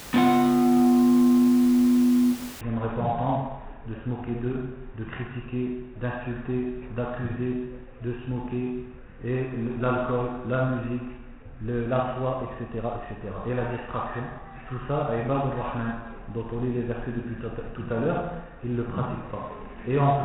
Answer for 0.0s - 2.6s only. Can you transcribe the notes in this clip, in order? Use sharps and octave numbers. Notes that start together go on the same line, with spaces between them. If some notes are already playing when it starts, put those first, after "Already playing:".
B3 F4 F#5